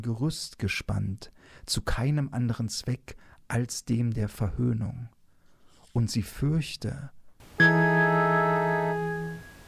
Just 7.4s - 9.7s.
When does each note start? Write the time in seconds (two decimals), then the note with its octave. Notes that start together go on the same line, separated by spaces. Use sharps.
7.60 E3 D#4 G#4 A4 E5 G#6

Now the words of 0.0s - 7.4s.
Gerüst gespannt, zu keinem anderen Zweck als dem der Verhöhnung. Und sie fürchte,